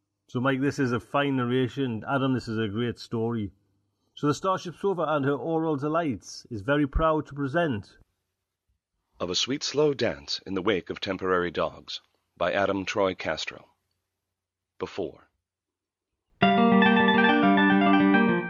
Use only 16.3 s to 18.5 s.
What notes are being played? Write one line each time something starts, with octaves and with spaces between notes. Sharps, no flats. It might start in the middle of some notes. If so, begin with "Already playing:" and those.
G3 F5
A#3
G3
A5
A#3 G5
A5
G3
A5
A#3 G5
A5
D4 G5
G3 F5
D4 A5
G3 G5
F5
D4
G5
G3
A#3 G5
F3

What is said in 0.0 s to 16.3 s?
So, Mike, this is a fine narration. Adam, this is a great story. So, the Starship Sofa and her Aural Delights is very proud to present Of a Sweet Slow Dance in the Wake of Temporary Dogs by Adam Troy Castro. Before.